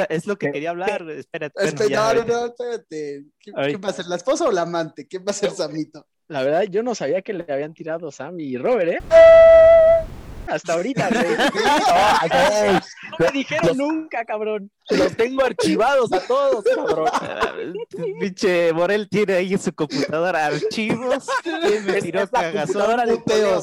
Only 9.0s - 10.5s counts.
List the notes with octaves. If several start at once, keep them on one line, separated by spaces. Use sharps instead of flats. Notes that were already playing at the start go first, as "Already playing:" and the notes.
E5